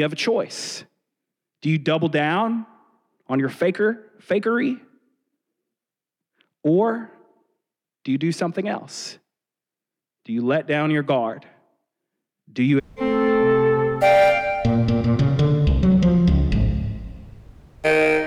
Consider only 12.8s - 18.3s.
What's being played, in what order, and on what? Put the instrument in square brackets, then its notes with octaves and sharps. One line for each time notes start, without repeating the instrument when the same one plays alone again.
[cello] A3 C4 [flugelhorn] A4
[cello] C3
[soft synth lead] D5 [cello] F5 [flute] G5
[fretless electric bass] A#2
A#2
A#2
C#3
D3
C2
F#3
F3
C#2
G#1
[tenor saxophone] D#3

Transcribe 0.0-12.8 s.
you have a choice. Do you double down on your faker, fakery? Or do you do something else? Do you let down your guard? Do you